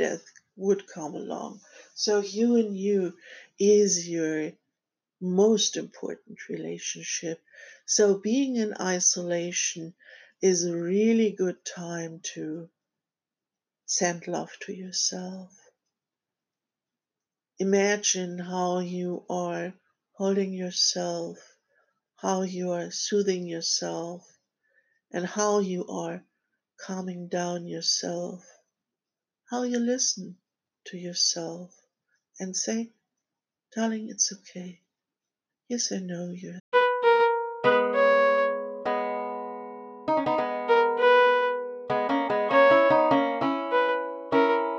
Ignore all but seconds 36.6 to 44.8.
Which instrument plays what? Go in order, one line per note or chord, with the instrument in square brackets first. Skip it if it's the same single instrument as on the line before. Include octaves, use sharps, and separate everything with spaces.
[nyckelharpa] B4
A#4
[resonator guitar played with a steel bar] G#3 B3 [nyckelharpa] B4
[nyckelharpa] C#5
[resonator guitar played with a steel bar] G#3 B3
D#4
C#4
B3 D#4
G#3 B3
[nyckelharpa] A#4
B4
[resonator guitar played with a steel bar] G#3 B3
A#3 C#4
G#3 B3
[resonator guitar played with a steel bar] A#3 C#4 [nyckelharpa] C#5
[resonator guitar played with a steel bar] C#4 E4
B3 D#4
A#3 C#4
C#4 E4
[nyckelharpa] B4
[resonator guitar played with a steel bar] C#4 E4 [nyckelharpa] A#4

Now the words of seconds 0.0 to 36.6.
death would come along. So you and you is your most important relationship. So being in isolation is a really good time to send love to yourself. Imagine how you are holding yourself, how you are soothing yourself, and how you are calming down yourself, how you listen to yourself and say, Darling, it's okay. Yes, I know you're